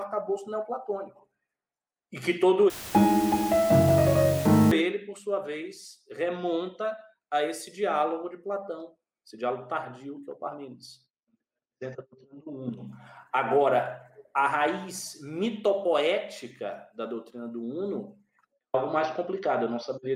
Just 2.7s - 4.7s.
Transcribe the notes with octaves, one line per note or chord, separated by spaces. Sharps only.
A2 G#3 D#4 G#5
G#5
E5
F#2 C#3 E3 E5
E5
D#5
C#5
D#5
G#2 D#3 A3